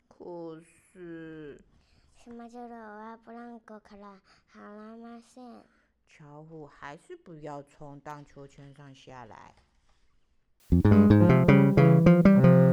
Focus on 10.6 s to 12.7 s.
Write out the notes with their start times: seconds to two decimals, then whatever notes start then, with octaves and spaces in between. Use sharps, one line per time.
10.72 F2
10.85 G#2
10.91 G2 G#3
11.10 G#2
11.20 F3
11.29 C3
11.48 C#3 G3
11.77 C#3 E3
12.06 F3
12.25 G3
12.35 C3
12.44 F3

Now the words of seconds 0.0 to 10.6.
可是。しまじろうは、ブランコから降らません。巧虎还是不要从荡秋千上下来。